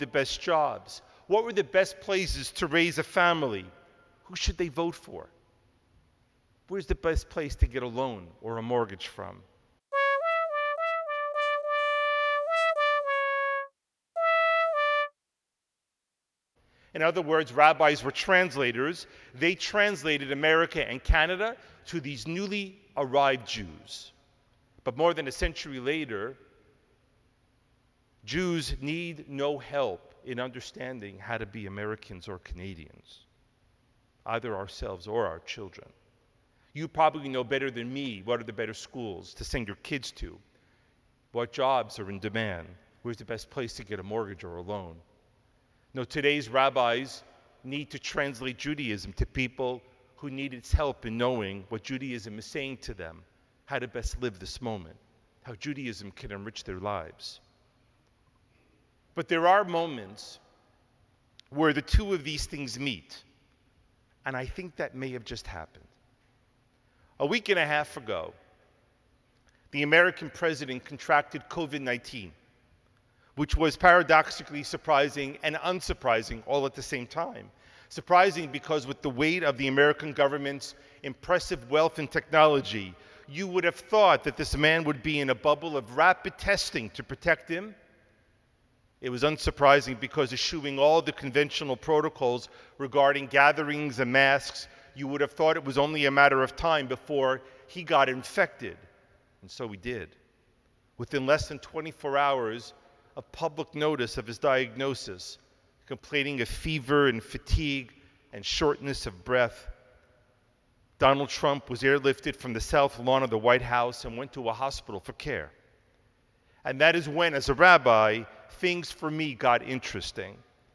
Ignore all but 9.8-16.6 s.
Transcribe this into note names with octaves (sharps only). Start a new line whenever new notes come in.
C#5
E5
D5
E5
D5
D5
D5
E5
D5
C#5
E5
D5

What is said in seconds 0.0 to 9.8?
best jobs, what were the best places to raise a family, who should they vote for, where's the best place to get a loan or a mortgage from.